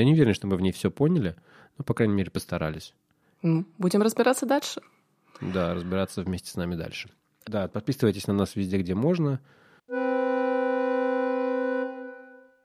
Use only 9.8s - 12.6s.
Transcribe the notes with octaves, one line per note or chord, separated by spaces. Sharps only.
C4 B4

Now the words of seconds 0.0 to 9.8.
Я не уверен, что мы в ней все поняли, но, по крайней мере, постарались. Будем разбираться дальше. Да, разбираться вместе с нами дальше. Да, подписывайтесь на нас везде, где можно.